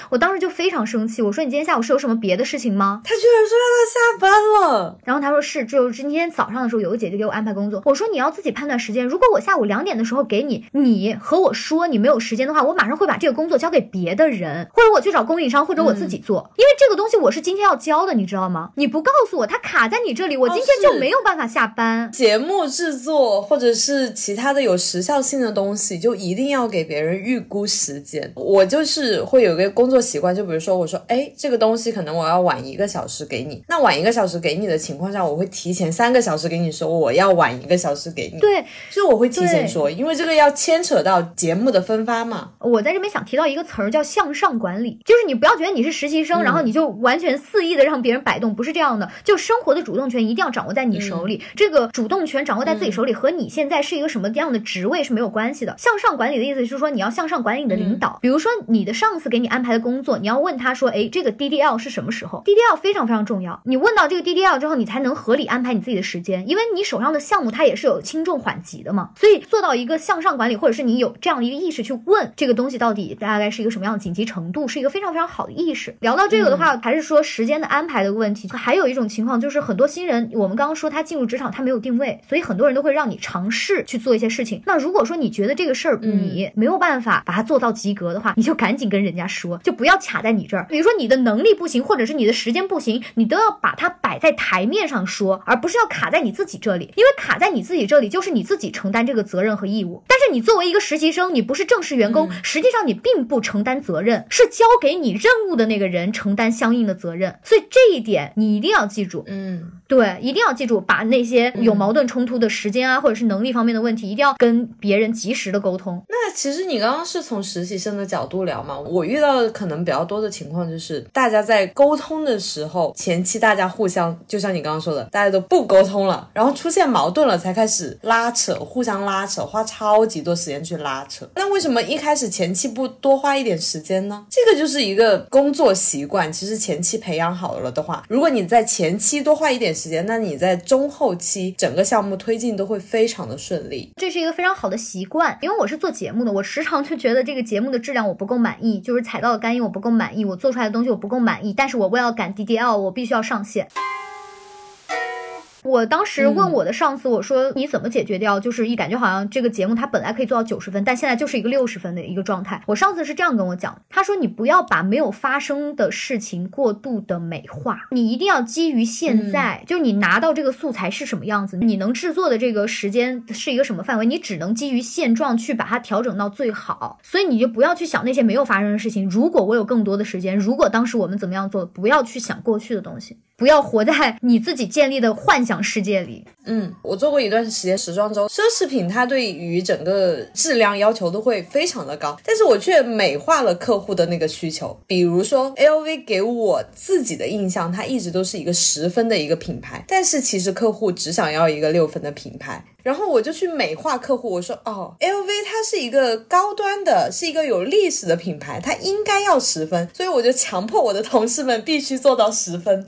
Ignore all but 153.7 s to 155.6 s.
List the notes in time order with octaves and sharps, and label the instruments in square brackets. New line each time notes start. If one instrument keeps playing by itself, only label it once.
[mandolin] G4 G#4 C6
E4 F#4 A#4 B4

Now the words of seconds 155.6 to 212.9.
我当时问我的上司，我说你怎么解决掉？就是一感觉好像这个节目它本来可以做到九十分，但现在就是一个六十分的一个状态。我上次是这样跟我讲，他说你不要把没有发生的事情过度的美化，你一定要基于现在，就你拿到这个素材是什么样子，你能制作的这个时间是一个什么范围，你只能基于现状去把它调整到最好。所以你就不要去想那些没有发生的事情。如果我有更多的时间，如果当时我们怎么样做，不要去想过去的东西。不要活在你自己建立的幻想世界嗯，我做过一段时间时装周，奢侈品它对于整个质量要求都会非常的高，但是我却美化了客户的那个需求。比如说，LV 给我自己的印象，它一直都是一个十分的一个品牌，但是其实客户只想要一个六分的品牌。然后我就去美化客户，我说哦，LV 它是一个高端的，是一个有历史的品牌，它应该要十分，所以我就强迫我的同事们必须做到十分。